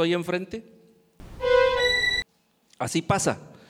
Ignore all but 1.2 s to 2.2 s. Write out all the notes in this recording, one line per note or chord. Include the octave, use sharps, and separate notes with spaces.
B4 C5
B6